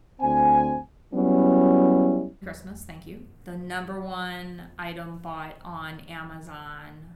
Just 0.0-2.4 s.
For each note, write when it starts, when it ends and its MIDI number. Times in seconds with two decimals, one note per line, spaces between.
0.20 0.77 38
0.20 0.77 60
0.20 0.77 80
1.13 2.27 54
1.13 2.27 55
1.13 2.27 59
1.13 2.27 61
1.13 2.27 64